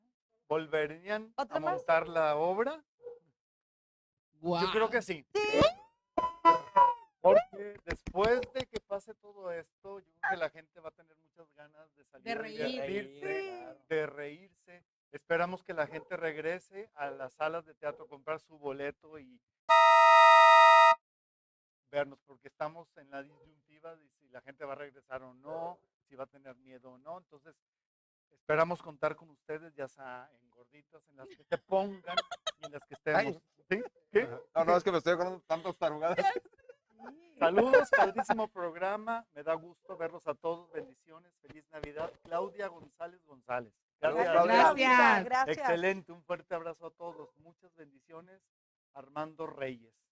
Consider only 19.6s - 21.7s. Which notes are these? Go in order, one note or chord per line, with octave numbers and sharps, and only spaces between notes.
E5 A#5 D#6